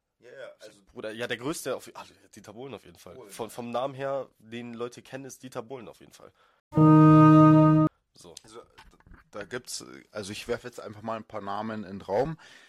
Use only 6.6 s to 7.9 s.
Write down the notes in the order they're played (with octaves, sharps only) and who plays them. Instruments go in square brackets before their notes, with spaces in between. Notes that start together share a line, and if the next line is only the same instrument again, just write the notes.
[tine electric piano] D#3 [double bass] D#4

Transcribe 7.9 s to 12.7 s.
So. Also, da gibt's, also ich werfe jetzt einfach mal ein paar Namen in den Raum.